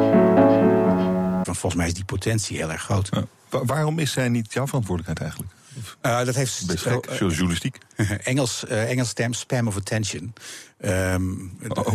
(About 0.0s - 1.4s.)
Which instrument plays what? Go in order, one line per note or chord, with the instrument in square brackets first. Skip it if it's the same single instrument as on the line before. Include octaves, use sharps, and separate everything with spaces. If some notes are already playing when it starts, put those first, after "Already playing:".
Already playing: [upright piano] A2 C#4
F#3 A3
A2 C#4
F#3 A3
F#2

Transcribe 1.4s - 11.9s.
Want volgens mij is die potentie heel erg groot. Wa- waarom is zij niet jouw verantwoordelijkheid eigenlijk? Eh, dat heeft Best eh, wel journalistiek. Engels, eh, Engels term spam of attention. Ehm, ik,